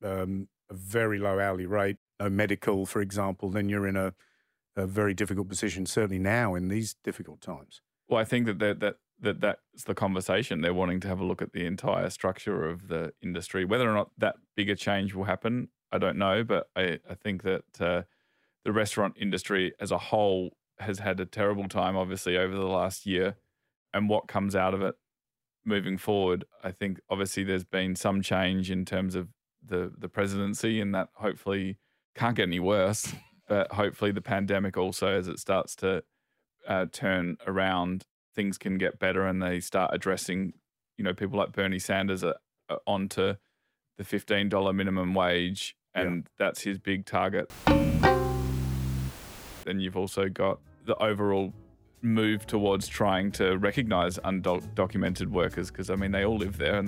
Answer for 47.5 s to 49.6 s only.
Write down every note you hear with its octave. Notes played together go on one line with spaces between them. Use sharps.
E1 D#2 D#3 D4 C#5
C2 C4 F#4 G4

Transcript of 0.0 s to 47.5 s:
um, a very low hourly rate, no medical, for example, then you're in a, a very difficult position, certainly now in these difficult times. Well, I think that that that that that's the conversation. They're wanting to have a look at the entire structure of the industry. Whether or not that bigger change will happen, I don't know. But I, I think that uh, the restaurant industry as a whole has had a terrible time, obviously, over the last year. And what comes out of it moving forward, I think obviously there's been some change in terms of the the presidency, and that hopefully can't get any worse. But hopefully, the pandemic also, as it starts to uh, turn around, things can get better, and they start addressing, you know, people like Bernie Sanders are, are onto the fifteen dollar minimum wage, and that's his big target.